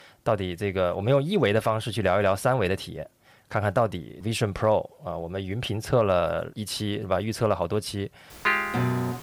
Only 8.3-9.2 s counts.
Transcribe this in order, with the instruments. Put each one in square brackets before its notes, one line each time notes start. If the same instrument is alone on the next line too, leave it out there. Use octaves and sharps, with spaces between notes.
[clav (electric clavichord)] G#3 F4 G4
[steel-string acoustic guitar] F#2 B2